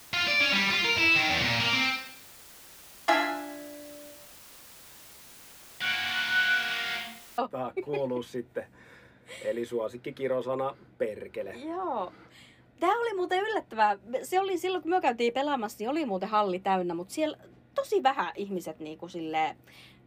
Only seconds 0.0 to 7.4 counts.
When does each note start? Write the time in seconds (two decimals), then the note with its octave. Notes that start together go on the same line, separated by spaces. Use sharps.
0.14 F4
0.27 D5
0.40 C#4
0.53 G3
0.71 F4
0.85 A#4
0.98 E4
1.16 D#3
1.29 E2
1.41 A#2
1.60 A#3
1.73 C4
3.08 D4 F4 E5 G#5
5.82 A#3 F#4 F#6